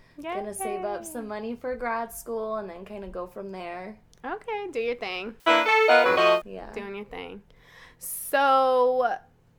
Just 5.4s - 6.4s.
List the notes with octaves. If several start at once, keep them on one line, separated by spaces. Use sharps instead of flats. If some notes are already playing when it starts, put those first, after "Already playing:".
A#3 D4 E4 B4
A4
B3 F4 A#4 B4 D#5 F#5
F2 G#2 F#3 B4
F3 A3 F#4 D#5